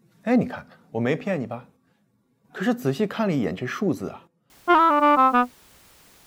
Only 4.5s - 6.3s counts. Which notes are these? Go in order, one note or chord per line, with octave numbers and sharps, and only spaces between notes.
F4
D#4
E4
D4
D4
C4
B3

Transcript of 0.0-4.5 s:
哎，你看我没骗你吧？可是仔细看了一眼这数字啊，